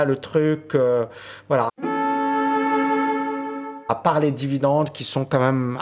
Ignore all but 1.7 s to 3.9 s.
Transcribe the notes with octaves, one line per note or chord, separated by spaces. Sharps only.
C#4 A4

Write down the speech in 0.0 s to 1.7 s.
le truc, euh, voilà,